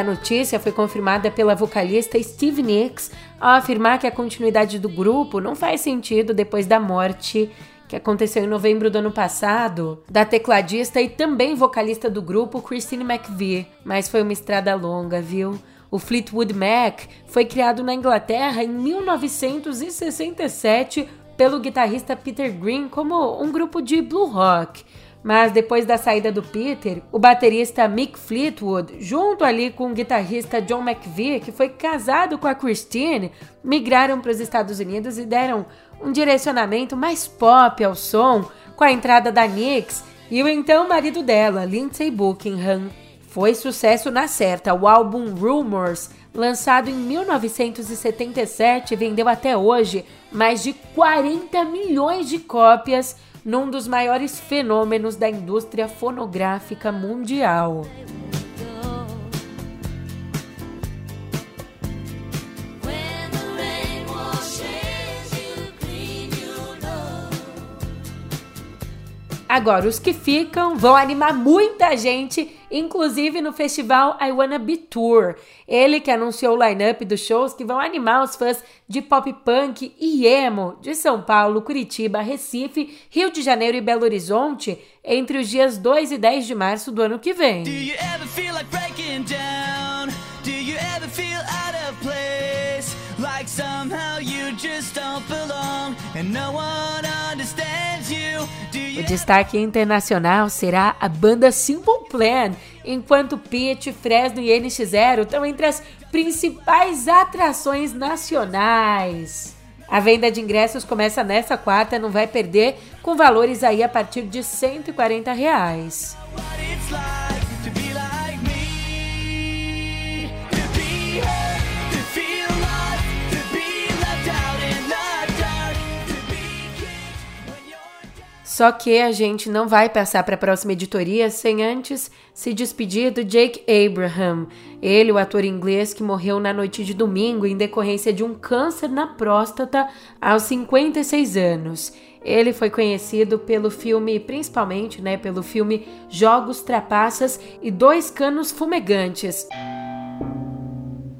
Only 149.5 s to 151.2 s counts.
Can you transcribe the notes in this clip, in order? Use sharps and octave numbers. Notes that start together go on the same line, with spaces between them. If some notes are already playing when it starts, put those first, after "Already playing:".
B2 E5 G5
D2 C3 C#4